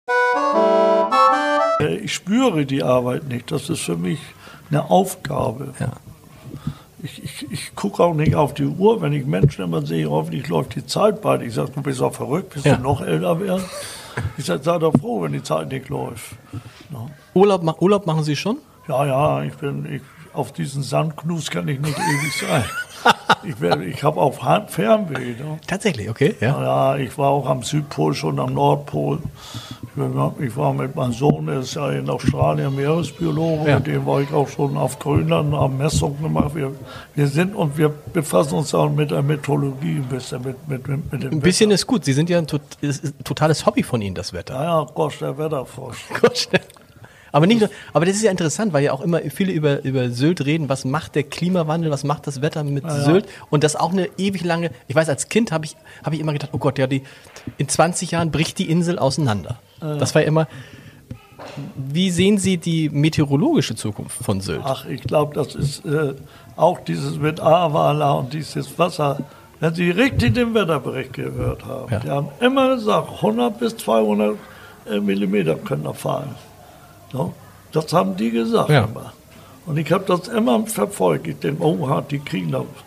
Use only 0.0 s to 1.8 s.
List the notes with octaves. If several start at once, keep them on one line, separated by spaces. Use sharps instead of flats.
B4 F#5
D4 C#5
G3 A3 E4
C4 A5 C#6 E6
D4 D5 G5
E5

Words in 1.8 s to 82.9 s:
äh, ich spüre die Arbeit nicht. Das ist für mich eine Aufgabe. Ja. Ich, ich, ich gucke auch nicht auf die Uhr, wenn ich Menschen immer sehe, hoffentlich läuft die Zeit bald. Ich sage, du bist doch verrückt, bist Ja. du noch älter werden? Ich sage, sei doch froh, wenn die Zeit nicht läuft. Ja, Urlaub, Urlaub machen Sie schon? ja, ja ich bin, ich, auf diesen Sandknus kann ich nicht ewig sein. Ich, werde- ich habe auch Fernweh. Ne? Tatsächlich, okay, ja. Ja, ich war auch am Südpol, schon am Nordpol. Ich war- mit meinem Sohn, der ist ja in Australien Meeresbiologe, Ja. mit dem war ich auch schon auf Grönland, haben Messungen gemacht. Wir, wir sind und wir befassen uns auch mit der Meteorologie ein bisschen, mit, mit, mit, mit dem Ein bisschen Wetter. ist gut. Sie sind ja ein, tot, ein totales Hobby von Ihnen, das Wetter. Ja, ja, Gosch, der Wetterforscher. Aber nicht nur, aber das ist ja interessant, weil ja auch immer viele über, über Sylt reden, was macht der Klimawandel, was macht das Wetter mit Sylt und das auch eine ewig lange, ich weiß, als Kind habe ich, habe ich immer gedacht, oh Gott, ja, die, in 20 Jahren bricht die Insel auseinander. Das war ja immer, wie sehen Sie die meteorologische Zukunft von Sylt? Ach, ich glaube, das ist äh, auch dieses mit Ahrweiler und dieses Wasser. Wenn Sie richtig den Wetterbericht gehört haben, Ja. die haben immer gesagt, 100 bis 200 äh, Millimeter können da fallen. So. Das haben die gesagt Ja. immer. Und ich habe das immer verfolgt. Ich denke, oh, die kriegen da